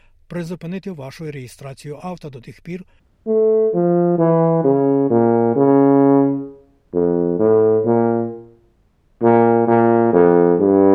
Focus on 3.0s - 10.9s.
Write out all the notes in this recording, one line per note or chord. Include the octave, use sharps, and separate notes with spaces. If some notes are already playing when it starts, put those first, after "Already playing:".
A3
F3
E3
C#3
A#2
C#3
F2
A2
A#2
A#2
A#2
F2
G2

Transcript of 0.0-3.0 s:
призупинити вашу реєстрацію авто до тих пір,